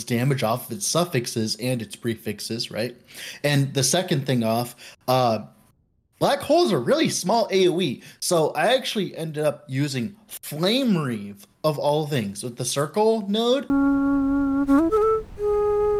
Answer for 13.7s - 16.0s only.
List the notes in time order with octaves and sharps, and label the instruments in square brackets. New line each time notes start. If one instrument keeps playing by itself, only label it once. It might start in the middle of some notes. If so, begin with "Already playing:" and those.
Already playing: [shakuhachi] C#4
C#4
E4
A4
G#4
A4
G#4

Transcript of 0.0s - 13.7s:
damage off of its suffixes and its prefixes, right? And the second thing off, uh Black holes are really small AoE. So I actually ended up using Flame Reave of all things with the circle node